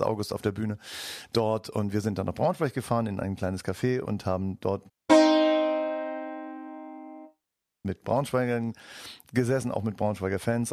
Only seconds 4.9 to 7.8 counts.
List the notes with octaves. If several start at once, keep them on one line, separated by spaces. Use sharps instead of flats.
C4 D#4